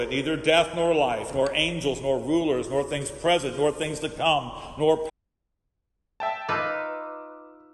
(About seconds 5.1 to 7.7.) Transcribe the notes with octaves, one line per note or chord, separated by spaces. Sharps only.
E5 G5 A5
D#4 F4 B4 D6 E6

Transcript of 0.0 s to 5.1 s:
that neither death nor life, nor angels, nor rulers, nor things present, nor things to come, nor